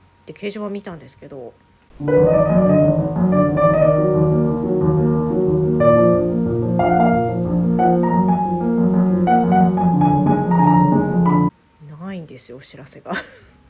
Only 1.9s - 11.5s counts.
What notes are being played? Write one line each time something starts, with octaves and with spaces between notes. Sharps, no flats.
D3
B4
G#1
D#5
G#1 D5
D#5
F#2
D5
D3 D#5
G#1
G#1
F#2
D3 D5
G#1
D5
G#1
D#5
D#3 D5
F#3
D#2
A#3
D#3
F#3
D#2
A#3
D#3
F#3
D#2
A#3
A#2 D5
F3
A#1
A#3
A#2
F3
A#1 F5
F#5
A#3 F5
A#2
F3
A#1
A#3
F3 F#5
A#3
A#5
F#2
F#2 G#5
F3
A#3
F#2
F#2
F3
A#3 F#5
F#2
F#5
F#2
F2 G#5
D3
G#5
F#1
G#3 G#5
F2
A#5
D3 G#5
A#5
F#1
G#3
F2
D3 B5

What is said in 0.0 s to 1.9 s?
て掲示板見たんですけど